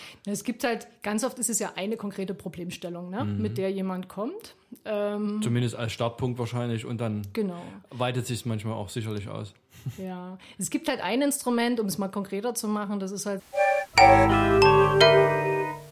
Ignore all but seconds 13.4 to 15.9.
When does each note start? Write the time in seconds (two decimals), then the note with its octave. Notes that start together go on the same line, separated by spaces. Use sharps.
13.55 C#5 D5 G5
13.98 G#1 E4 G4 A4 A#4 C#5 F#5 G5
14.29 G#3 F4 G4 E5
14.62 D3 C5 C#5 A5
15.01 D#4 A#4 B4 E5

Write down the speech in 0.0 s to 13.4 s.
Es gibt halt, ganz oft ist es ja eine konkrete Problemstellung, ne, mhm. mit der jemand kommt. Ähm, Zumindest als Startpunkt wahrscheinlich und dann genau. weitet sich es manchmal auch sicherlich aus. Ja, es gibt halt ein Instrument, um es mal konkreter zu machen, das ist halt